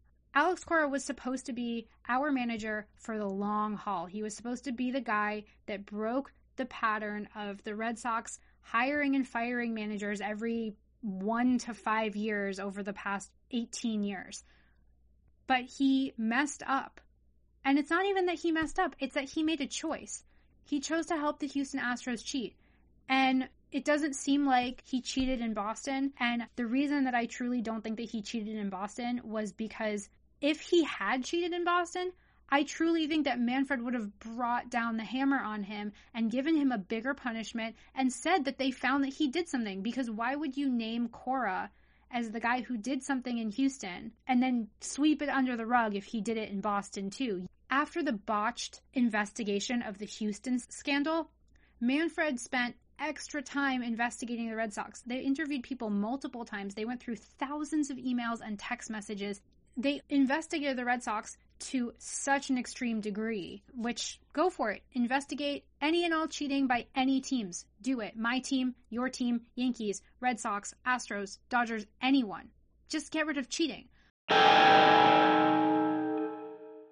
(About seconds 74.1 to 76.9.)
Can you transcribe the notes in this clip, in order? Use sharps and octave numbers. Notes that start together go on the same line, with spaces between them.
D#4 A4 D#5 G5 G#5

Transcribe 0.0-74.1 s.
Alex Cora was supposed to be our manager for the long haul. He was supposed to be the guy that broke the pattern of the Red Sox hiring and firing managers every one to five years over the past 18 years. But he messed up. And it's not even that he messed up, it's that he made a choice. He chose to help the Houston Astros cheat. And it doesn't seem like he cheated in Boston. And the reason that I truly don't think that he cheated in Boston was because if he had cheated in Boston, I truly think that Manfred would have brought down the hammer on him and given him a bigger punishment and said that they found that he did something. Because why would you name Cora as the guy who did something in Houston and then sweep it under the rug if he did it in Boston too? After the botched investigation of the Houston scandal, Manfred spent extra time investigating the Red Sox. They interviewed people multiple times. They went through thousands of emails and text messages. They investigated the Red Sox to such an extreme degree, which go for it. Investigate any and all cheating by any teams. Do it. My team, your team, Yankees, Red Sox, Astros, Dodgers, anyone. Just get rid of cheating.